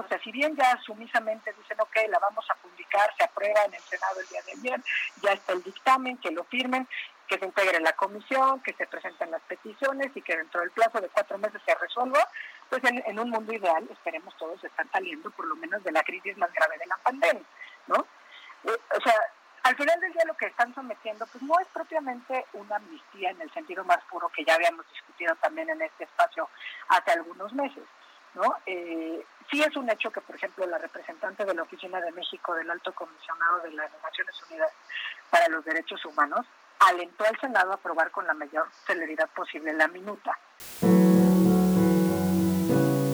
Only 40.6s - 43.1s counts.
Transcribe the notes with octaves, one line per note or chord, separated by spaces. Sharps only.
E3 F#3 A3
D2
D2
E3
F#2
E3
C#3 G3 B3